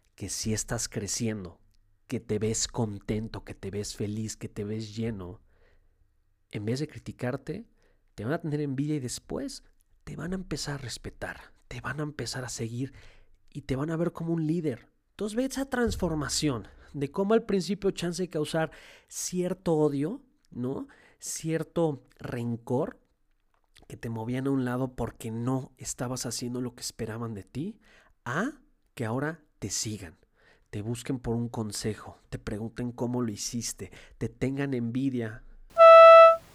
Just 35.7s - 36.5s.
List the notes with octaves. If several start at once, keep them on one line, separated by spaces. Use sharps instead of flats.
E5